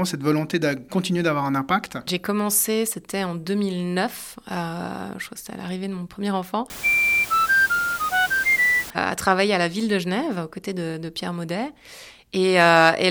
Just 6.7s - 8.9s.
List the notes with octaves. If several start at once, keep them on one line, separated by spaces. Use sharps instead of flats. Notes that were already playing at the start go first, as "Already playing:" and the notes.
D7
E6
G6
F6
D#6
F#5
G6
C7
B6